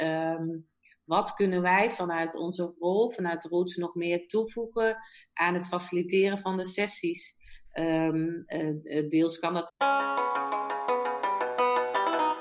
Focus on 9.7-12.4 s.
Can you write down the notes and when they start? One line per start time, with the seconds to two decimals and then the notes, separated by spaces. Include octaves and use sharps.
9.81 G#3 C#4
10.00 C#3
10.17 B3
10.35 C#3
10.52 G#3
10.70 C#3
10.88 B3
11.05 C#3
11.23 G3
11.41 B2
11.58 B3
11.76 B2
11.94 G3 G4
12.06 E4
12.13 B2
12.19 D#4